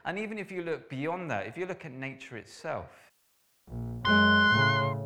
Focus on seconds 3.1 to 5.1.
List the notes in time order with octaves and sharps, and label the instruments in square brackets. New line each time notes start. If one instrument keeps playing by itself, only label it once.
[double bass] A#1
[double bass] F#2 G#3 [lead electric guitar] C6 [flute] F#6
[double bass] A2 C#3